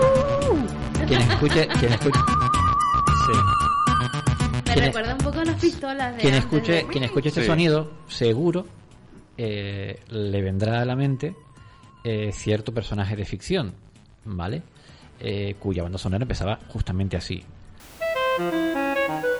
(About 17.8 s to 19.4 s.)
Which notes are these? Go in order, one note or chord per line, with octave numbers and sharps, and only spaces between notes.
E5
C5
F3
E4
C#4
C#5
D#3
B4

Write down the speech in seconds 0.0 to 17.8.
Quien escuche, quien escuche. Sí. Me recuerda un poco a las pistolas de Quien escuche, ¿no? quien escuche este Sí. sonido, seguro eh, le vendrá a la mente eh, cierto personaje de ficción, ¿vale? Eh, cuya banda sonora empezaba justamente así.